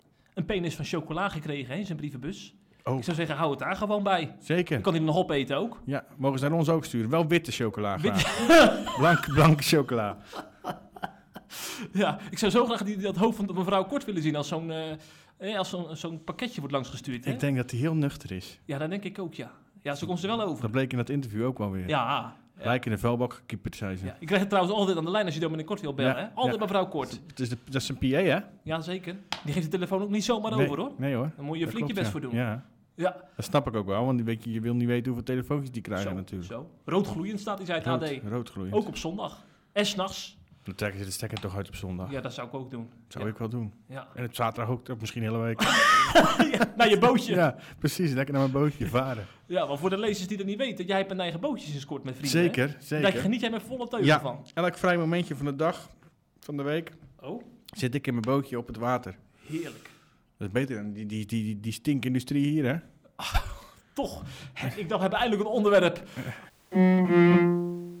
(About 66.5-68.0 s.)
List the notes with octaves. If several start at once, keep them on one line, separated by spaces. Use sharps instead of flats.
F#3
F3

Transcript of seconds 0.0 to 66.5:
een penis van chocola gekregen hè, in zijn brievenbus. Oh, Ik zou zeggen, hou het daar gewoon bij. Dan zeker. kan hij nog opeten ook. Ja, mogen ze naar ons ook sturen. Wel witte chocola. Blank, blanke chocola. Ja, ik zou zo graag die, dat hoofd van de mevrouw Kort willen zien als zo'n eh, eh, als zo'n zo'n pakketje wordt langsgestuurd. Hè? Ik denk dat hij heel nuchter is. Ja, dat denk ik ook, ja. Ja, zo komt ze wel over. Dat bleek in dat interview ook wel weer. Ja. Gelijk in de vuilbak gekieperd, zei ze. ja. Ik krijg het trouwens altijd aan de lijn als je dominee Kort wil bellen. Ja, Hè? Altijd ja. mevrouw Kort. Het is de, dat is een PA, hè? Ja, zeker. Die geeft de telefoon ook niet zomaar nee, over, hoor. Nee hoor. Dan moet je Dat flink je klopt, best voor doen. Ja, Ja, dat snap ik ook wel. Want weet je, je wil niet weten hoeveel telefoontjes die krijgen zo, natuurlijk. zo. Roodgloeiend staat hij zei het Rood, AD. Ook op zondag. En s'nachts. Dan trekken ze de stekker toch uit op zondag. Ja, dat zou ik ook doen. Zou ja. ik wel doen. Ja. En op zaterdag ook, misschien de hele week. ja, naar je bootje. Ja. ja, precies. Lekker naar mijn bootje varen. maar voor de lezers die dat niet weten, jij hebt een eigen bootje sinds kort met vrienden. Zeker, hè? Daar zeker. geniet jij met volle teugen Ja, van. elk vrij momentje van de dag, van de week, Oh, zit ik in mijn bootje op het water. heerlijk. Dat is beter dan die, die, die, die, stinkindustrie hier, hè? Toch, ik dacht, we hebben eindelijk een onderwerp